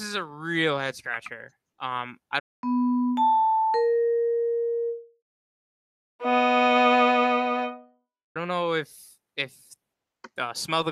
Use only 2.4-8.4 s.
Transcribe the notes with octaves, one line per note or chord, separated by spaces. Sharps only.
B3
A5
A#4
B3 D#5